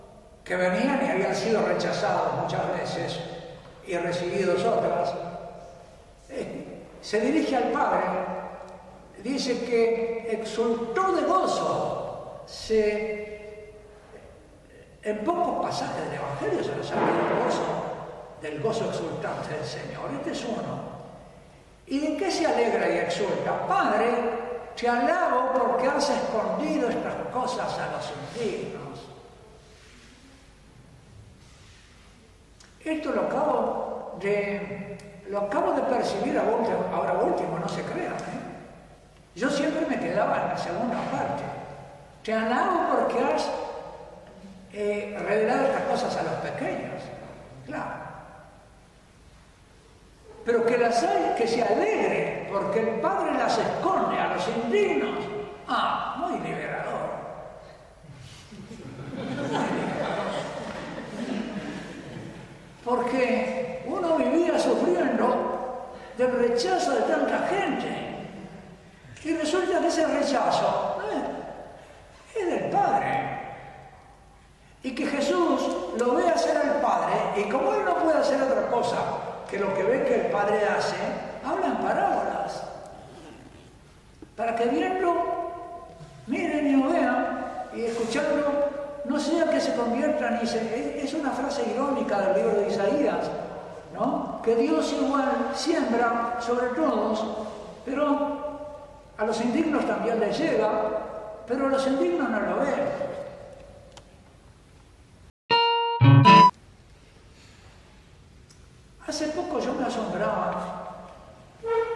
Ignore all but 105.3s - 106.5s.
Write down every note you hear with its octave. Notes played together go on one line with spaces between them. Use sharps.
A#4
A#2 C#3
E3 G3 A3 B5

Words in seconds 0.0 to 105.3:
que venían y habían sido rechazados muchas veces y recibidos otras, eh, se dirige al Padre dice que exultó de gozo. En pocos pasajes del Evangelio se nos habla del gozo, del gozo exultante del Señor. Este es uno. ¿Y de qué se alegra y exulta? Padre, te alabo porque has escondido estas cosas a los indignos. Esto lo acabo de... Lo acabo de percibir ahora último, no se crean. Yo siempre me quedaba en la segunda parte. Te alabo porque has eh, revelado estas cosas a los pequeños. Claro. Pero que, las hay, que se alegre porque el Padre las esconde a los indignos. Ah, muy liberador. Porque uno vivía sufriendo del rechazo de tanta gente. Y resulta que ese rechazo eh, es del Padre. Y que Jesús lo ve hacer al Padre, y como Él no puede hacer otra cosa que lo que ve que el Padre hace, habla en parábolas. Para que viendo, miren y vean, y escuchando, no sea que se conviertan y se... Es una frase irónica del libro de Isaías, ¿no? Que Dios igual siembra sobre todos, pero a los indignos también les llega, pero los indignos no lo ven.